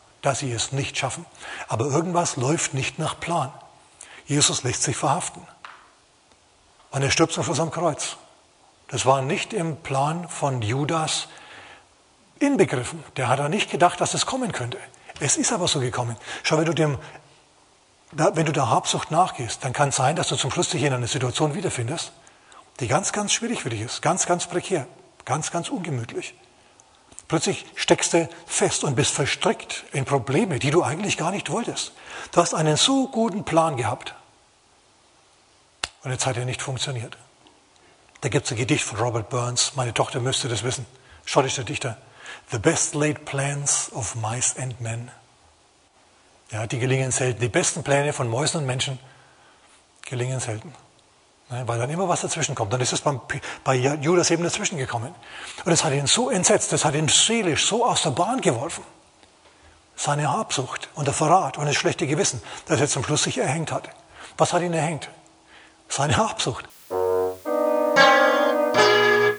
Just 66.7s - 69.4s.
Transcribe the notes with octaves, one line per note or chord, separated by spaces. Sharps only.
F#2
B3 D4 D#4
C4 C#4
A#2 G#4